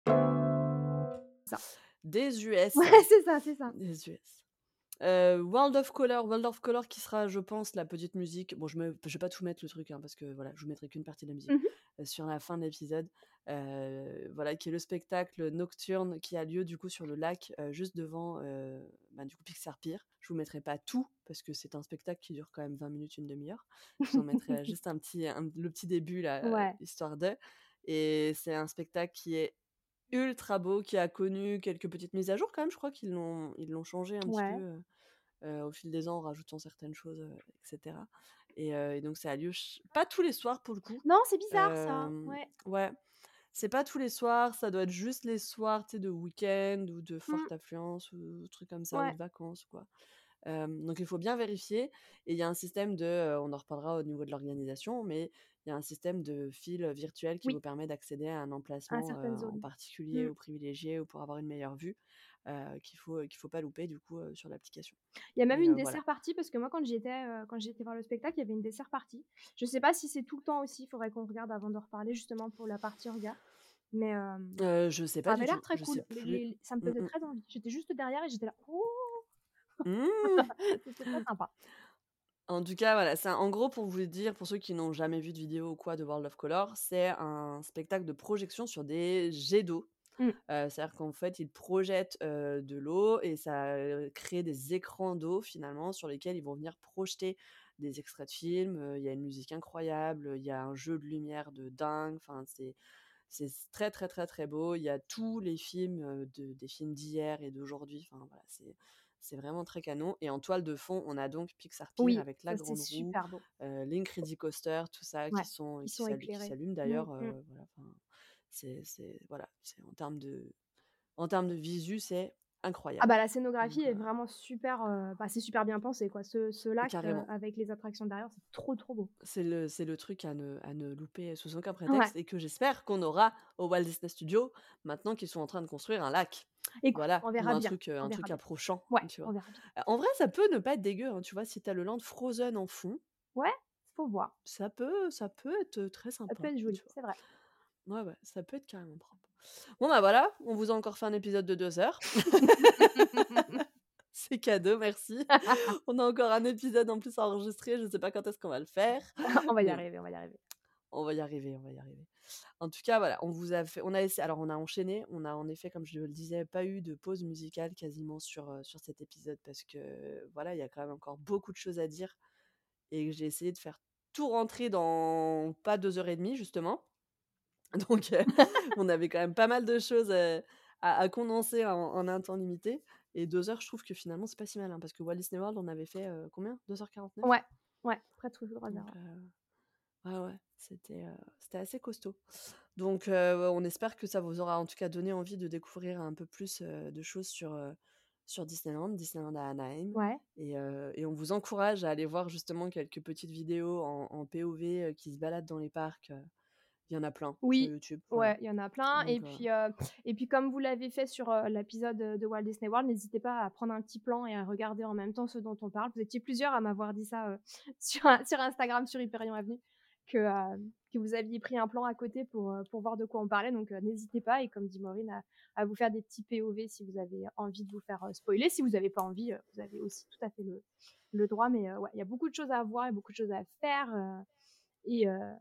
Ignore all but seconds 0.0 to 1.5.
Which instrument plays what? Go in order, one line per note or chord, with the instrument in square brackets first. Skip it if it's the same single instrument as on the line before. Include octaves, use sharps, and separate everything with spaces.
[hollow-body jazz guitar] D2 [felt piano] B3 C5 E5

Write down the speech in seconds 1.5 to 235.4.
ça. des US. Ouais, c'est ça, c'est ça. Des US. Heu, World of Color World of Color qui sera, je pense, la petite musique. Bon, je je vais pas tout mettre le truc, hein, parce que voilà, je vous mettrai qu'une partie de la musique, Mmh mh. heu, sur la fin de l'épisode. Heu, voilà, qui est le spectacle nocturne qui a lieu du coup sur le lac, juste devant, bah, du coup Pixar Pier. Je vous mettrai pas tout parce que c'est un spectacle qui dure quand même 20 minutes, 1/2 heure. Je vous en mettrai juste un petit un le petit début là, Ouais. histoire de et c'est un spectacle qui est ultra beau, qui a connu quelques petites mises à jour quand même. Je crois qu'ils l'ont ils l'ont changé un petit peu, heu heu, au fil des ans en rajoutant certaines choses, heu, et cetera et donc ça a lieu ch pas tous les soirs pour le coup. Non, c'est bizarre ça. Ouais. ouais, c'est pas tous les soirs, ça doit être juste les soirs, de week-end ou de forte Mmh. affluence ou trucs comme ça ou de vacances ou quoi. Donc il faut bien vérifier et il y a un système de, on en reparlera au niveau de l'organisation, mais il y a un système de fil, virtuel qui Oui. vous permet d'accéder à un emplacement, en particulier Mmh. ou privilégié ou pour avoir une meilleure vue, qu'il faut, qu'il faut pas louper du coup, sur l'application Il y a même et une heu, voilà. dessert party parce que moi quand j'y étais, heu, quand j'y étais voir le spectacle, il y avait une dessert party. Je sais pas si c'est tout le temps aussi, il faudrait qu'on regarde avant de reparler justement pour la partie orga. Mais hem, Heu, je sais ça pas avait du l'air très je cool. Les les ça me Mmh faisait mh. très envie. J'étais juste derrière et j'étais là: «Oh!» Mmh! C'était très sympa. En tout cas, voilà, c'est un en gros, pour vous dire, pour ceux qui n'ont jamais vu de vidéo ou quoi de World of Color, c'est un spectacle de projection sur des jets d'eau. Mmh. Heu, c'est-à-dire qu'en fait, ils projettent, heu, de l'eau et ça, heu, crée des écrans d'eau finalement sur lesquels ils vont venir projeter des extraits de films, il y a une musique incroyable, il y a un jeu de lumière de dingue, enfin c'est c'est très, très, très, très beau. Il y a tous les films, de des films d'hier et d'aujourd'hui, enfin voilà, c'est c'est vraiment très canon et en toile de fond, on a donc Pixar Pier Oui, avec la grande roue, super beau. heu, l'Incredicoaster, tout ça Ouais, qui sont qui s'allument Mmh d'ailleurs, mh. heu, voilà, enfin, c'est c'est voilà, c'est en termes de en termes de visu, c'est Ah incroyable. bah, la scénographie Donc est heu vraiment super, heu, bah, c'est super bien pensé quoi. Ce ce lac, Carrément. avec les attractions derrière, c'est trop, trop beau. C'est le c'est le truc à ne à ne louper sous aucun Ouais. prétexte et que j'espère qu'on aura au Walt Disney Studios maintenant qu'ils sont en train de construire un lac. Écoute, Voilà, on verra un bien, truc, on un truc bien. approchant, Ouais, tu on vois? verra bien. En vrai, ça peut ne pas être dégueu, hein, tu vois? Si tu as le land Frozen en fond Ouais, faut voir. ça peut ça peut être, très Ça peut sympa, être joli, c'est vrai. Ouais, ouais, ça peut être carrément propre. Bon bah, voilà, on vous a encore fait un épisode de 2 heures. C'est cadeau, merci. On a encore un épisode en plus à enregistrer, je sais pas quand est-ce qu'on va le faire, On va y arriver, on va y arriver. on va y arriver, on va y arriver. En tout cas, voilà, on vous a fait on a essa alors on a enchaîné, on a en effet, comme je le disais, pas eu de pause musicale quasiment sur, heu, sur cet épisode parce que, voilà, il y a quand même encore beaucoup de choses à dire et j'ai essayé de faire tout rentrer dans pas 2 heures et demie justement. Donc heu, on avait quand même pas mal de choses, heu, à à condenser en en un temps limité et 2 heures, je trouve que finalement, c'est pas si mal, hein, parce que Walt Disney World, on avait fait, heu, combien? 2:49? Ouais, ouais, presque 3 heures, Donc ouais. ouais, c'était, assez costaud. Donc on espère que ça vous aura en tout cas donné envie de découvrir un peu plus, de choses sur, sur Disneyland, Disneyland à Anaheim Ouais. et et on vous encourage à aller voir justement quelques petites vidéos en en POV, qui se baladent dans les parcs, il y en a plein sur Oui, YouTube, voilà. ouais, il y en a plein et Donc puis, heu et puis comme vous l'avez fait sur, heu, l'épisode, de Walt Disney World, n'hésitez pas à prendre un petit plan et à regarder en même temps ce dont on parle. Vous étiez plusieurs à m'avoir dit ça, sur sur Instagram, sur Hyperion Avenue, que, que vous aviez pris un plan à côté pour, pour voir de quoi on parlait donc n'hésitez pas et comme dit Maureen, à à vous faire des petits POV si vous avez envie de vous faire, spoiler. Si vous avez pas envie, vous avez aussi tout à fait le le droit mais ouais, il y a beaucoup de choses à voir et beaucoup de choses à faire, et